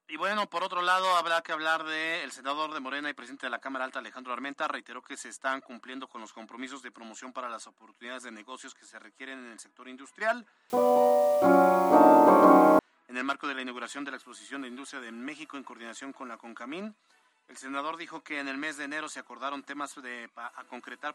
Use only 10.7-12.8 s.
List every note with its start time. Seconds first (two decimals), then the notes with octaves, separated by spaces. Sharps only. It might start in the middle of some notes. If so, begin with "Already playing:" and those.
10.73 B3 D5
10.96 A#5
11.42 F#3 C#4 F4
11.90 D3 A#3 D#4 A5
12.27 G3 C5 C#5
12.42 D#3 F#3 C#4 C5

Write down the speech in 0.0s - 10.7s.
Y bueno, por otro lado, habrá que hablar del senador de Morena y presidente de la Cámara Alta, Alejandro Armenta, reiteró que se están cumpliendo con los compromisos de promoción para las oportunidades de negocios que se requieren en el sector industrial.